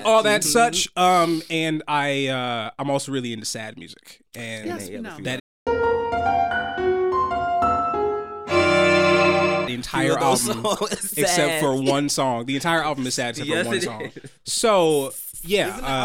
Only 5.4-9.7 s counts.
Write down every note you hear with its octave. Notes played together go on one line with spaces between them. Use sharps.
A#4
A#5
F5
G5
F#6
F#4
C6
F5
E6
G#4
F#2 D#3 F4 D5 E6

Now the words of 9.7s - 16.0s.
entire album, except for one song, the entire album is sad except Yes, for one song. is. So yeah, Isn't that